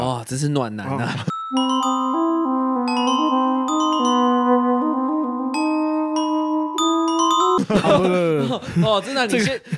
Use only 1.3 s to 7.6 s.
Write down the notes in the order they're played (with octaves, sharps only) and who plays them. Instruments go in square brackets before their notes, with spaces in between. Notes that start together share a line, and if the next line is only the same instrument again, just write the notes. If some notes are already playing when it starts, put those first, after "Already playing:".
Already playing: [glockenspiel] E6
[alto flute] C4
[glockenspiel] B5
C6
[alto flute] C4 [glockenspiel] D#6
[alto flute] E4
C4
B3
[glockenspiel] A5
B5
[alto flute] C4 [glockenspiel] C6
[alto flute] D#4
C4
[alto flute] D#4 [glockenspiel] D#6
[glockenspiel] C6
B5
[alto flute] B3
[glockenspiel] C6
[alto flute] D#4
C4
D#4
B3
C4
[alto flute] D#4 [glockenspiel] A5
[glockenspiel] B5
[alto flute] F#4
[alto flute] E4 [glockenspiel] D#6
[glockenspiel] B5
C6
D#6
[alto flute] E4
[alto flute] F#4 [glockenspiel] E6